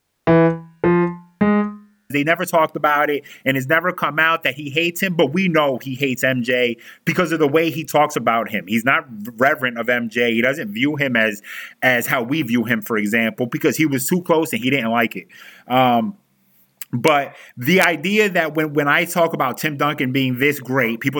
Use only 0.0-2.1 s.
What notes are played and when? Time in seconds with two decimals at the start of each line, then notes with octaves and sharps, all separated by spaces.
0.27 E3
0.84 F3
1.41 G#3